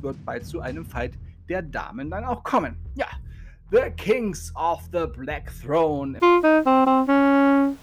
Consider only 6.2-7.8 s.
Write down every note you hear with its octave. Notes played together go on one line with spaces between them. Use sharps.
F4
D#4
C4
C4
C#4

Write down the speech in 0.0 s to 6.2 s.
wird bald zu einem Fight der Damen dann auch kommen. Ja, The Kings of the Black Throne,